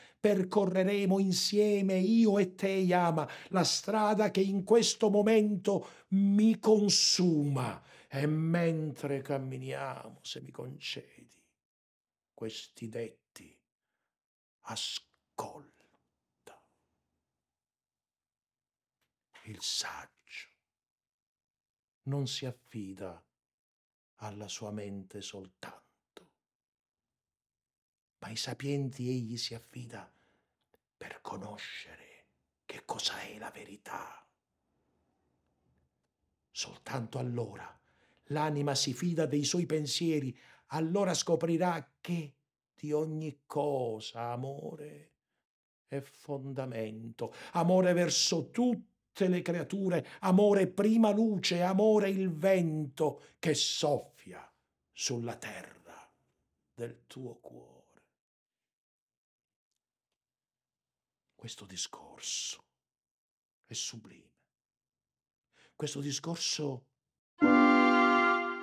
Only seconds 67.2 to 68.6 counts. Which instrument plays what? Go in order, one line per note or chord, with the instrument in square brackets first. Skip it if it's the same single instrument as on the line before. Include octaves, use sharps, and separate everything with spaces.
[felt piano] B3 D4 [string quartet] F4 G4 [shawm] F5